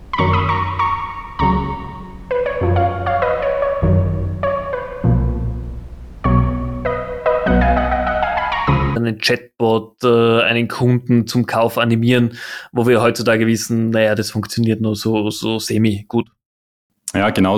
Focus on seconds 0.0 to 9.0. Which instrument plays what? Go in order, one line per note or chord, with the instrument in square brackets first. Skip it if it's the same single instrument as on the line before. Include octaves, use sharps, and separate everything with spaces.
[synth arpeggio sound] B5
F#2 D#3 F#3 A#5 C#6
B5 D#6
A#5 C#6
A#5 C#6
C#2 C#3 F#3 A#5 C#6
B4
C#5
F#2 F3
C#5 F5
C#5 F5
B4 D#5
C#5
C#5
G#1 F#2 D#3 F#3
C#5
B4
B1 A#2 F3
B1 B2 F#3 C#5
B4 D#5
B4 D#5
B1 B2 F#3 D#5 F#5
F5 G#5
D#5 F#5
D#5 F#5
D#5 F#5
F5 G#5
G#5 B5
A#5 C#6
C#2 C#3 F3 B5 D#6